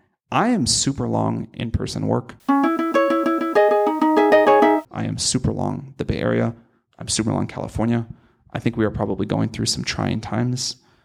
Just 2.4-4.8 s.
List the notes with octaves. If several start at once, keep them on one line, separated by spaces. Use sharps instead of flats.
C#4
E4
E4
E4 C#5
E4
E4
E4
G#4 D#5
G#4
D#4
D#4
G#4 E5
D#4 D#5
G#4 C#5
D#4 E5